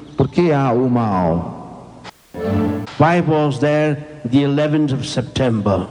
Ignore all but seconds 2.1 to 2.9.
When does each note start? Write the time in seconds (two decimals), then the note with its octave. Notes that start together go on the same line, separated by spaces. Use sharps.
2.34 F2 A3 D4 A4
2.44 G2
2.54 F2
2.64 A2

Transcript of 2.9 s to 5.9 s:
Why was there the 11th of September?